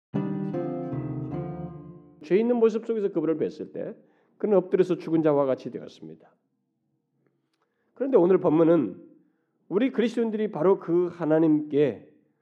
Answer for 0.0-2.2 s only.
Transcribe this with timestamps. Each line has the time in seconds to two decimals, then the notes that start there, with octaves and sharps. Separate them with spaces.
0.15 D#3 G3 D4
0.53 D3 F3 C4 F4
0.92 D2 C3 D#3
1.31 D#2 D3 F3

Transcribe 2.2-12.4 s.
죄 있는 모습 속에서 그분을 뵀을 때 그는 엎드려서 죽은 자와 같이 되었습니다. 그런데 오늘 본문은 우리 그리스도인들이 바로 그 하나님께